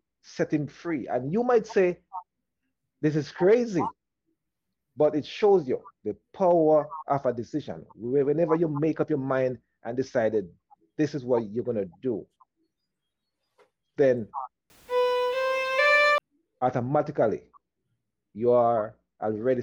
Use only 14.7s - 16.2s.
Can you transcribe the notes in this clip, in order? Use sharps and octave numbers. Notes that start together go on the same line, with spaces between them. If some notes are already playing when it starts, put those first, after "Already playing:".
B4
C5
D5